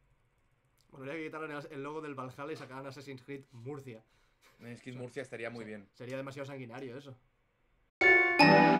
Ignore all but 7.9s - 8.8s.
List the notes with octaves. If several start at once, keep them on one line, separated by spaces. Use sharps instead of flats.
F4 F#4 F5 A6 C#7
E3 G3 B3 D4 D5 G#5 A5 A#6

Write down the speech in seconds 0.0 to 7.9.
Bueno, habría que quitar el- logo del Valhalla y sacar Assassin's Creed Murcia. es que Murcia estaría muy bien. Sería demasiado sanguinario eso.